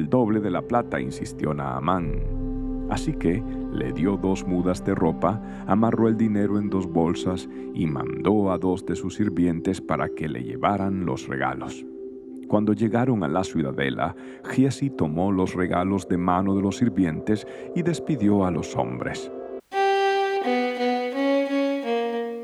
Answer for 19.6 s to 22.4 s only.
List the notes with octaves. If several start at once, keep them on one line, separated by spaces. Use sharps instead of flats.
G4
B3
B3
C#4
C#4
A#3